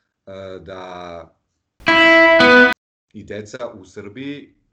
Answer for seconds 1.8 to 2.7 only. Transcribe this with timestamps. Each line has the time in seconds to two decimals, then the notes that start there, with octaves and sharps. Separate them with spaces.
1.88 E4
2.40 B3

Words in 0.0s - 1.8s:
e, da